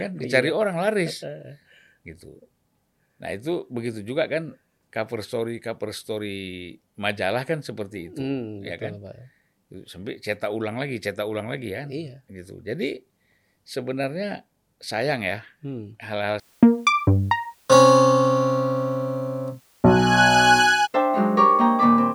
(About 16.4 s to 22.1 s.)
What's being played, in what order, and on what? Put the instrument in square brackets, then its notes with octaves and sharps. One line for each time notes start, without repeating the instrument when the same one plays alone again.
[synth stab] A#3
D6
G2
A#5
[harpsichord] C3 C#4
[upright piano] B1 [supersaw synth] G#5 F#6
[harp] D4 C5 E5 G5 A5
F#3 G#3 D4 D#4
G4 A#4 C#5 C#6 D6
A#3 D#5 G5 A#5
A#2 D#3 A#3 A5 B5 D6
C4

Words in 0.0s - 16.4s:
kan dicari orang laris. Gitu. Nah itu begitu juga kan cover story cover story majalah kan seperti itu, Hmm, ya betul, kan? Pak. Sampai cetak ulang lagi, cetak ulang lagi kan, Iya. gitu. Jadi sebenarnya sayang ya Hmm. hal-hal